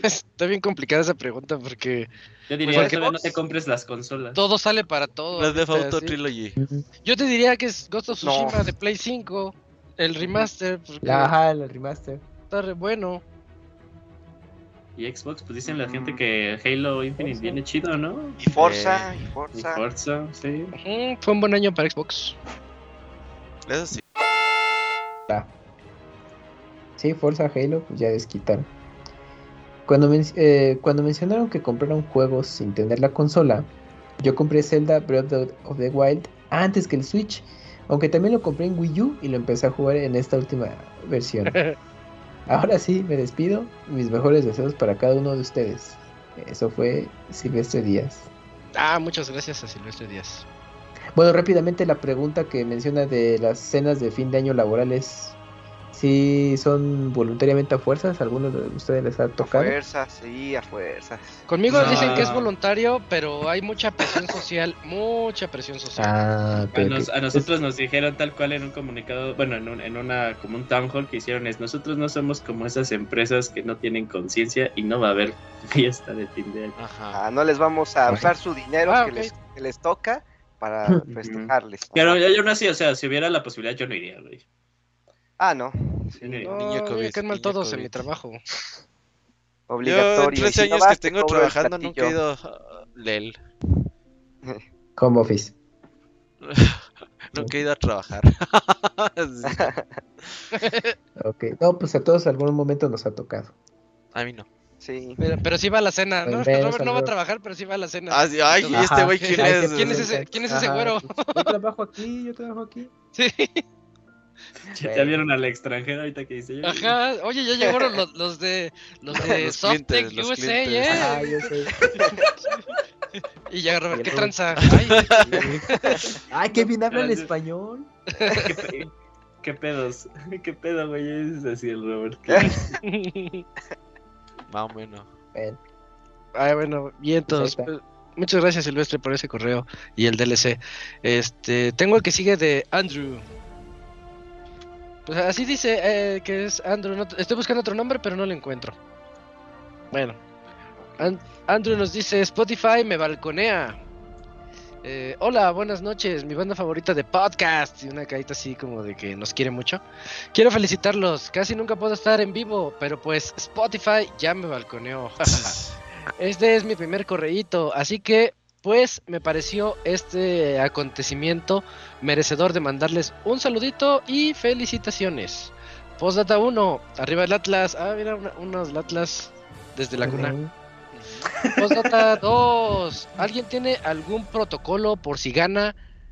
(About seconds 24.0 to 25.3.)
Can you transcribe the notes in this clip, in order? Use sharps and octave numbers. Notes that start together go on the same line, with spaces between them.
A4 F5